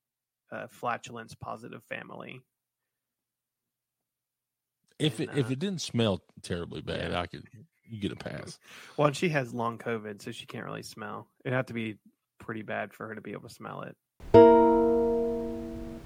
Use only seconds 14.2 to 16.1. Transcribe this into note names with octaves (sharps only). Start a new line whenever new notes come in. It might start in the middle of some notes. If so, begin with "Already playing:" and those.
A#3 E4 A#4